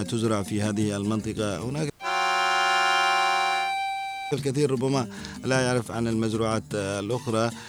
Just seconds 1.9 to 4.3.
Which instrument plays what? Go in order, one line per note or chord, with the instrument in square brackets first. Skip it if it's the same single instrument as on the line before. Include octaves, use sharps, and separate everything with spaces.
[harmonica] F#3 F4 [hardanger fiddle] G5